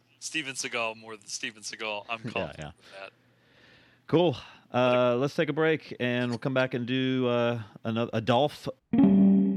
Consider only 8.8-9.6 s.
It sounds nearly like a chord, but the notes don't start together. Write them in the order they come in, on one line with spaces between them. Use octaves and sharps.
A#3 C#4 G3